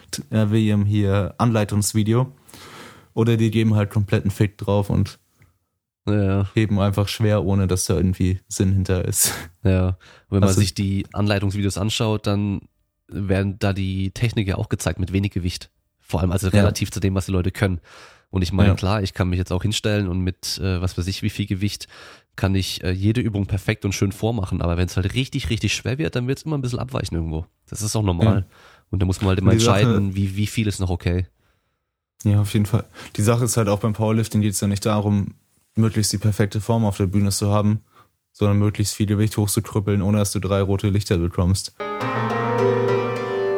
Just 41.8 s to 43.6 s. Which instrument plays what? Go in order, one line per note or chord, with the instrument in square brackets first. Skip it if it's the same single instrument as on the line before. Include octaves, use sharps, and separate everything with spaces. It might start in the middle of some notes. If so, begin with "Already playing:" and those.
Already playing: [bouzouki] G#3 [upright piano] D4
[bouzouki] A#2 [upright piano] C4
[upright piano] A3
[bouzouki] A#2 [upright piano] A#3
[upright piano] B3
[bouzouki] G3 [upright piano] B3
[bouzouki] G3
D4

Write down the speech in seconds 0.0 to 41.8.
äh, wie im hier Anleitungsvideo. Oder die geben halt kompletten Fick drauf und Ja, heben einfach schwer, ohne dass da irgendwie Sinn hinter ist. ja. Und wenn man Also- sich die Anleitungsvideos anschaut, dann werden da die Technik ja auch gezeigt mit wenig Gewicht. Vor allem also Ja. relativ zu dem, was die Leute können. Und ich meine, Ja. klar, ich kann mich jetzt auch hinstellen und mit äh, was weiß ich wie viel Gewicht kann ich äh, jede Übung perfekt und schön vormachen. Aber wenn es halt richtig, richtig schwer wird, dann wird es immer ein bisschen abweichen irgendwo. Das ist auch normal. Ja. Und da muss man halt immer Die Sache- entscheiden, wie, wie viel ist noch okay. Ja, auf jeden Fall. Die Sache ist halt auch beim Powerlifting geht es ja nicht darum, möglichst die perfekte Form auf der Bühne zu haben, sondern möglichst viel Gewicht hochzukrüppeln, ohne dass du drei rote Lichter bekommst.